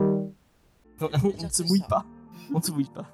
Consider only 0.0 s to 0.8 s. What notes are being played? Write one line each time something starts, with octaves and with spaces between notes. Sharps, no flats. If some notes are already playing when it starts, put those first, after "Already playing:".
Already playing: D#3 G3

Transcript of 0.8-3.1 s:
On ne se mouille pas. On ne se mouille pas.